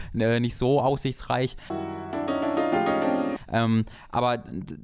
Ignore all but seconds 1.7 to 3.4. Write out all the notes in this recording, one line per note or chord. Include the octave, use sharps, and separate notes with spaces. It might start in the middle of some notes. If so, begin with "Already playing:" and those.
Already playing: F#2 D#3 G3 E4 F#4
D4 E4
C#4 D#4
D4 E4
D#4 F4
A2 F3 G#3 F4 G4
C#4 D#4
C4 D4